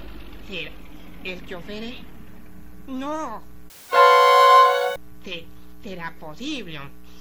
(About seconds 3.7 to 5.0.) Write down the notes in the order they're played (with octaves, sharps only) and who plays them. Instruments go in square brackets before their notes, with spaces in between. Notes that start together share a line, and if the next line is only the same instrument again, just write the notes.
[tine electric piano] B4 F5 A5 [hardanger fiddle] C#5 [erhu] F#5 [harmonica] C6